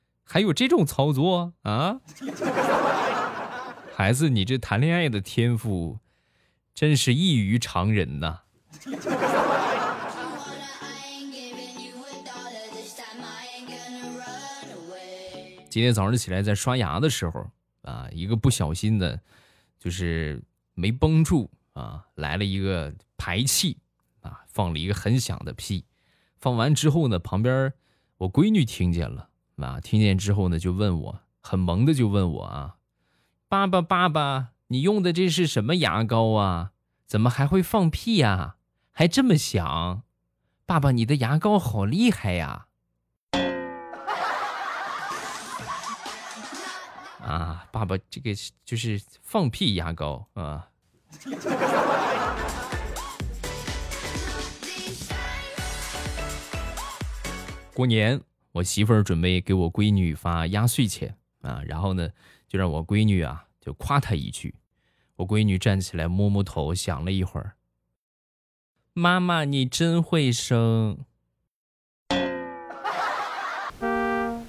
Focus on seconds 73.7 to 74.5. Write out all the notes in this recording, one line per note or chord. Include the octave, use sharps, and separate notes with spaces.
A#3 G4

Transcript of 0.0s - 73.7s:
还有这种操作啊？孩子，你这谈恋爱的天赋，真是异于常人呐！今天早上起来在刷牙的时候啊，一个不小心的，就是没绷住啊，来了一个排气啊，放了一个很响的屁。放完之后呢，旁边我闺女听见了啊，听见之后呢，就问我，很萌的就问我啊。爸爸，爸爸，你用的这是什么牙膏啊？怎么还会放屁呀？还这么响！爸爸，你的牙膏好厉害呀！啊，爸爸，这个就是放屁牙膏啊！过年，我媳妇儿准备给我闺女发压岁钱啊，然后呢？就让我闺女啊，就夸她一句。我闺女站起来摸摸头，想了一会儿：“妈妈，你真会生，